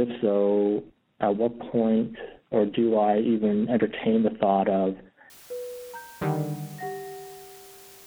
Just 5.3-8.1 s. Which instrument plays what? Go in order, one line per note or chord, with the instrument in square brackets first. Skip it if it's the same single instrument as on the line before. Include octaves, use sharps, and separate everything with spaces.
[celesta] B4
A#5 G6
[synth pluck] D3 D#3 G3 [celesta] F#5
[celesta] G4 F#5 A#6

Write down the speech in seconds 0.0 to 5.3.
if so, at what point, or do I even entertain the thought of